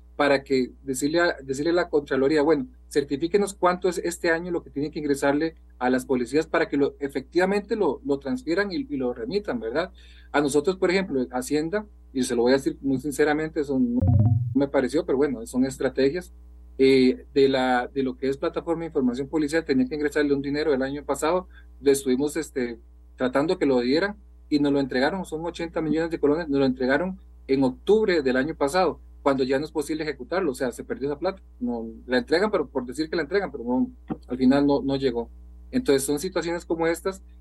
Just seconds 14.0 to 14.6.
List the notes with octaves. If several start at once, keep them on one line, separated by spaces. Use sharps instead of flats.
F#2
B2
G2
G#2
B2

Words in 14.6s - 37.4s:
me pareció, pero bueno, son estrategias, eh, de, la, de lo que es plataforma de información policial, tenía que ingresarle un dinero el año pasado, le estuvimos este, tratando que lo dieran y nos lo entregaron, son 80 millones de colones, nos lo entregaron en octubre del año pasado cuando ya no es posible ejecutarlo, o sea, se perdió esa plata. No, la entregan, pero por decir que la entregan, pero no, al final no, no llegó. Entonces son situaciones como estas